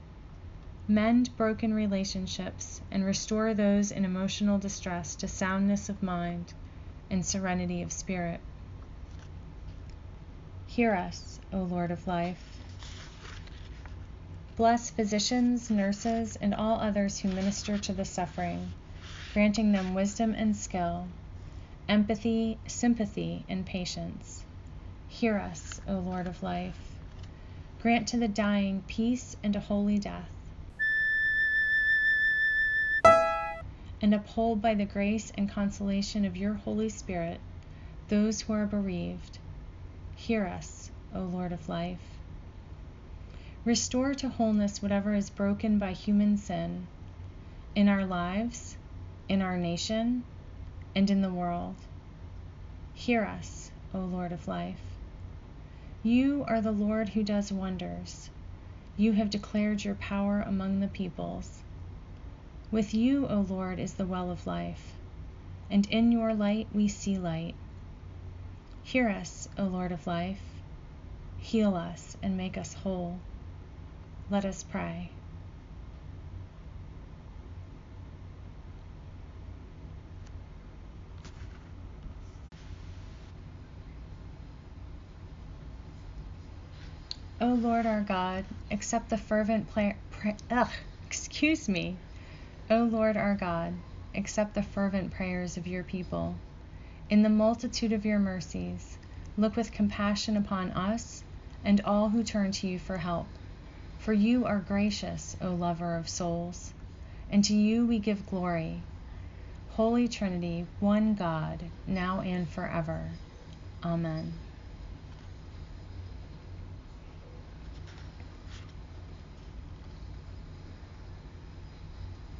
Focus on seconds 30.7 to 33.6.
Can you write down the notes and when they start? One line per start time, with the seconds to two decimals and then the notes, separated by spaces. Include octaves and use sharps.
30.80 A6
33.05 E5 G#5